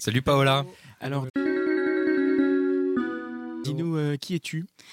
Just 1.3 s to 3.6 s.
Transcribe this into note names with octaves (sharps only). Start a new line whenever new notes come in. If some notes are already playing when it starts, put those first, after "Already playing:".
C#4 F#4
D#4
C#4
D#4
C#4
D#4
C#4
D#4
C#4
D#4
C#4
B3 E4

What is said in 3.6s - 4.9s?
dis-nous, euh, qui es-tu?